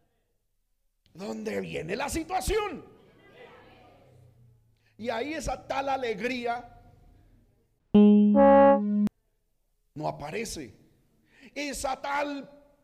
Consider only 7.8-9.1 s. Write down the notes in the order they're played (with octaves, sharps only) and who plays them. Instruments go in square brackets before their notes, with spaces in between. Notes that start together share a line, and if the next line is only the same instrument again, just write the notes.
[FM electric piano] G#3
[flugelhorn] C#4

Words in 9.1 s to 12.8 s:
no aparece. Esa tal